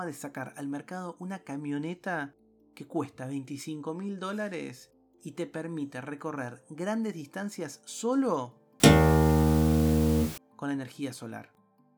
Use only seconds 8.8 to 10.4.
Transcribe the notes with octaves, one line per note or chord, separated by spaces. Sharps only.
D#2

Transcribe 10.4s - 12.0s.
con energía solar.